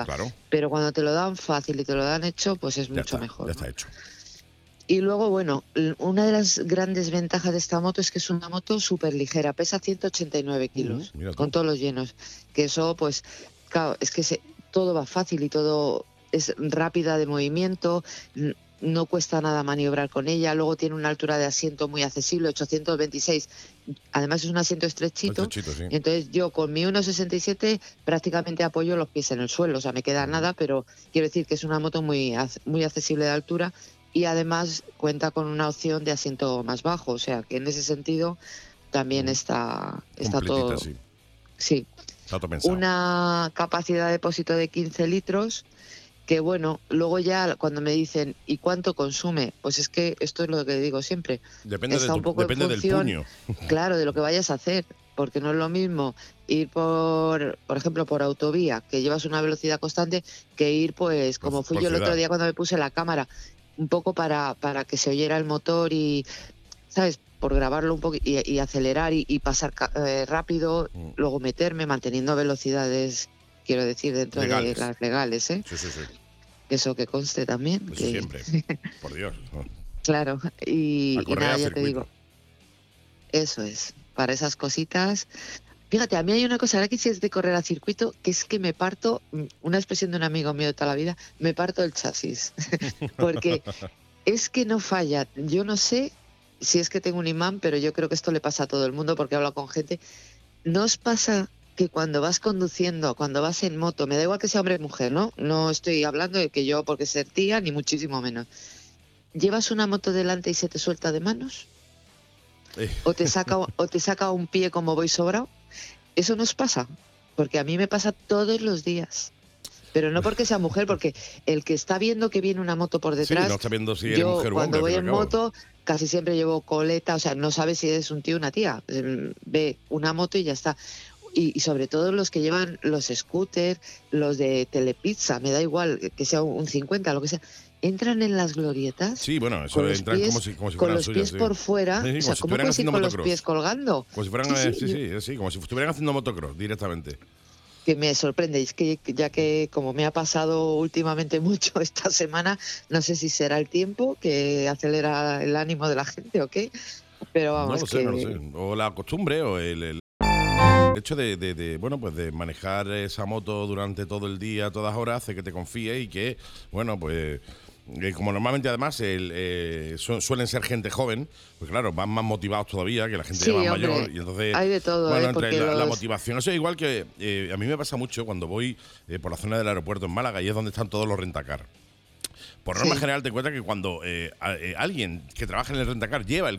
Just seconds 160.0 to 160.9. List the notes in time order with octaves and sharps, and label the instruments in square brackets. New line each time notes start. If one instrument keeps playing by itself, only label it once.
[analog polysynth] G#1 A5 D7
[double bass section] G1 F3 [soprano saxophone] C4 [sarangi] C5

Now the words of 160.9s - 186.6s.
hecho de, de- de, bueno, pues de manejar esa moto durante todo el día, todas horas, hace que te confíes y que, bueno, pues eh, como normalmente además el, eh, su- suelen ser gente joven, pues claro, van más motivados todavía que la gente Sí, ya más hombre, mayor. Y entonces, hay de todo, bueno, ¿eh? entre la, motivación, eso es igual que eh, a mí me pasa mucho cuando voy por la zona del aeropuerto en Málaga y es donde están todos los rentacar. Por norma Sí. general te cuenta que cuando eh, a- eh, alguien que trabaja en el rentacar lleva el